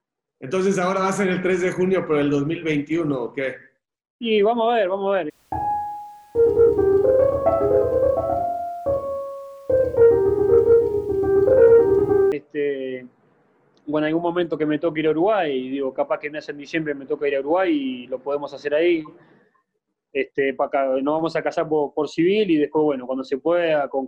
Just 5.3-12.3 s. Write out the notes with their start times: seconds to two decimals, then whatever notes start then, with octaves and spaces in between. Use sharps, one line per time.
5.52 G#5
6.35 A#4
6.46 G#4
6.56 A#4
6.67 G#4
6.77 G4
6.90 G#4
7.04 C5
7.19 C#5
7.32 C#5
7.46 E5
7.61 G#4
7.71 C5
7.81 C5
7.92 C5
8.03 C#5
8.17 E5
8.29 F5
8.86 C#5
9.70 C5
9.84 C5
9.97 A#4
10.11 G4
10.26 G#4
10.38 G4
10.49 A#4
10.52 G#4
10.66 A#4
10.81 G#4
10.94 G#4
11.09 G4
11.23 G4
11.36 G#4
11.47 C5
11.57 A#4
11.68 A#4
11.79 G4
11.88 G#4
11.98 G#4
12.09 G4